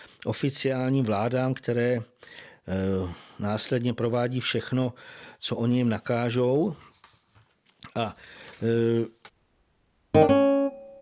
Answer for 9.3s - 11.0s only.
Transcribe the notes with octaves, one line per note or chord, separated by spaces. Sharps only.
D#3
D4
C#4